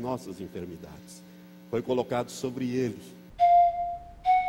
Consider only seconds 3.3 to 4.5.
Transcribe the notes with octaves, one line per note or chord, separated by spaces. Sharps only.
F5
F#5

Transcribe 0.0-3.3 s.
nossas enfermidades. Foi colocado sobre ele